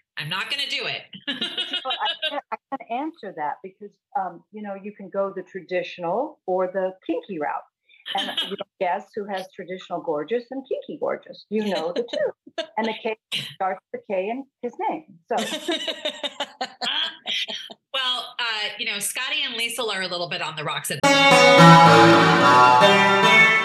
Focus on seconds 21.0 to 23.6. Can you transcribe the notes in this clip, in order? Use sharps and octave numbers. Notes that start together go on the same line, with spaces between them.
C#4
B3
E3
A2
F#2
B2
G3
A3